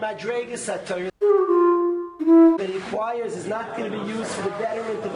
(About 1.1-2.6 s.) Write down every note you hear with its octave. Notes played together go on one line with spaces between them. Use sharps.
G#4
G4
F#4
F4
D#4
E4